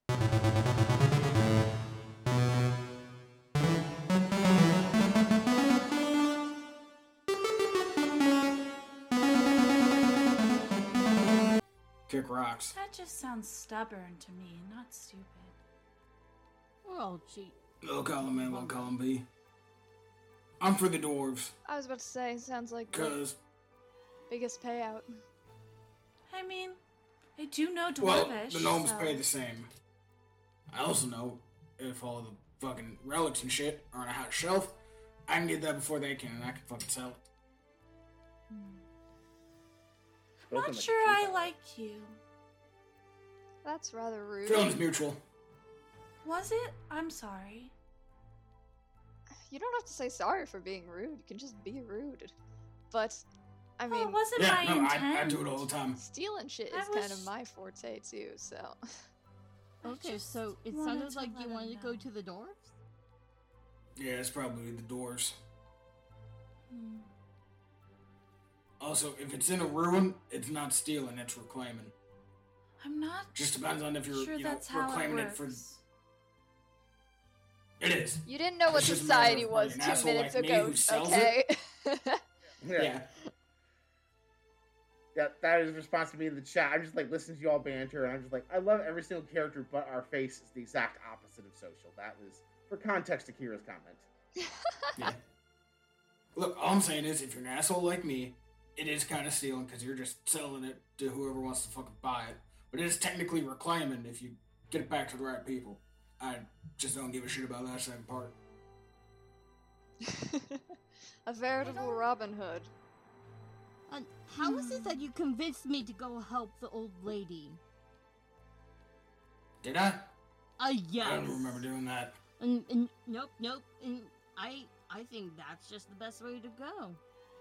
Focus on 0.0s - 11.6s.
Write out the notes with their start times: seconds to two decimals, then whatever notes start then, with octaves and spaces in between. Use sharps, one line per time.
0.09 B2
0.21 A2
0.32 A2
0.44 A2
0.55 A2
0.66 B2
0.78 A2
0.89 B2
1.00 C#3
1.12 D3
1.23 C#3
1.35 A2
2.26 B2
3.55 D3
3.63 E3
4.10 F#3
4.32 G3
4.45 F#3
4.58 E3
4.71 F#3
4.94 A3
5.01 G3
5.16 A3
5.31 A3
5.47 B3
5.58 C#4
5.71 B3
5.92 D4
7.28 G4
7.44 A4
7.59 G4
7.75 F#4
7.97 D4
8.20 C#4
9.12 B3
9.23 C#4
9.35 B3
9.46 C#4
9.58 B3
9.70 C#4
9.81 B3
9.92 C#4
10.04 B3
10.15 C#4
10.26 B3
10.38 A3
10.49 B3
10.71 G3
10.95 B3
11.06 A3
11.17 G3
11.28 A3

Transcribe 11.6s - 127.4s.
kick rocks. That just sounds stubborn to me, not stupid. We're all cheap. Little column A, little column B. I'm for the dwarves, I was about to say, sounds like because, biggest payout. I mean, I do know well, the gnomes so- pay the same. I also know if all the fucking relics and shit are on a hot shelf, I can get that before they can, and I can fucking sell it. Spoken Not like sure I like you. That's rather rude. Feelings mutual. Was it? I'm sorry. You don't have to say sorry for being rude. You can just be rude. But, I well, mean, it wasn't Yeah, my no, intent. I, I do it all the time. stealing shit I is kind of my forte too. So, Okay, so it wanted sounded like you him wanted to go to the dwarves? Yeah, it's probably the doors. Hmm. Also, if it's in a ruin, it's not stealing, it's reclaiming. I'm not Just depends on if you're, sure you know, that's how it reclaiming it, for. It is. you didn't know what It's just society was two minutes like me ago. who sells Okay. Yeah. Yeah. That, that is response to me in the chat. I'm just like listening to you all banter, and I'm just like, I love every single character, but our face is the exact opposite of social. That was for context to Kyra's comment. Yeah. Look, all I'm saying is, if you're an asshole like me, it is kind of stealing because you're just selling it to whoever wants to fucking buy it. But it is technically reclaiming if you get it back to the right people. I just don't give a shit about that second part. a veritable Robin Hood. Uh, how is it that you convinced me to go help the old lady? Did I? Uh, yes. I don't remember doing that. And, and nope, nope. And I, I think that's just the best way to go.